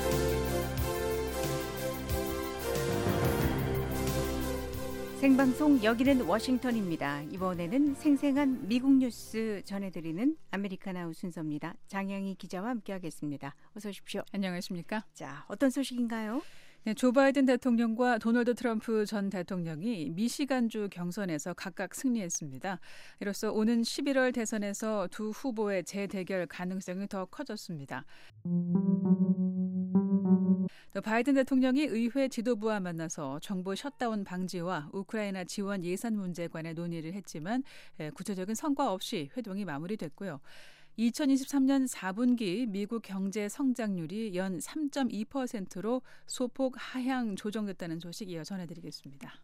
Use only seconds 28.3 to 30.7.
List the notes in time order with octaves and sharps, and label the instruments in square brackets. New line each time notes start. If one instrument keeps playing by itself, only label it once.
[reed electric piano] F3
G3
F#3
G3
F#3